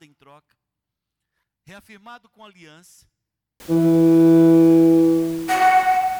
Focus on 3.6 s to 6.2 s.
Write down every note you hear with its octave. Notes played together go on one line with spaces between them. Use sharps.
E3
F#5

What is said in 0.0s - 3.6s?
em troca, reafirmado com aliança.